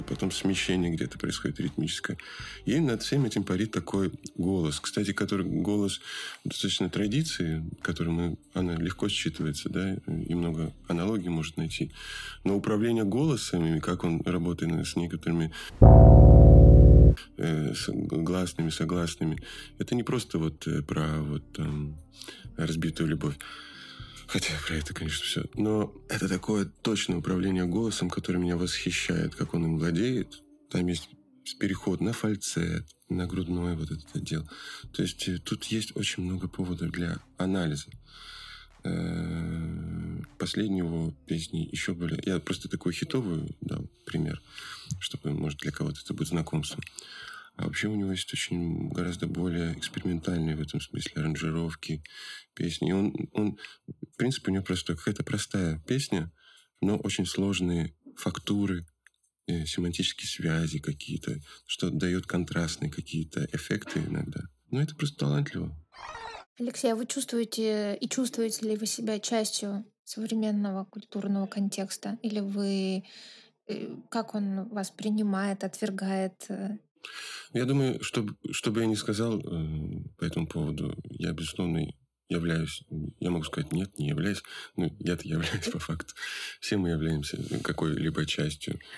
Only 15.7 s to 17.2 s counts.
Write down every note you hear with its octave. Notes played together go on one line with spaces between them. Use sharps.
A1 D2